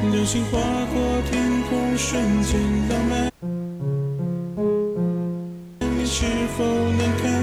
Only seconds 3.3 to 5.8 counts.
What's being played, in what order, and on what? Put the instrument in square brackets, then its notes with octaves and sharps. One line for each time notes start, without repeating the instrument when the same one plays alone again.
[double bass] F3
C#3
F3
G#3
F3